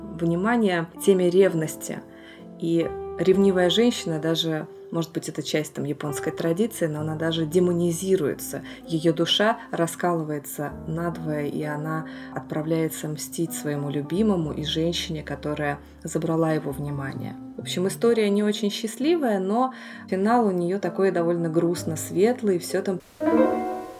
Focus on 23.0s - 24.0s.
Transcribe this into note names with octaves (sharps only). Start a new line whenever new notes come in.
D#4
E4
A#3
C5
F#4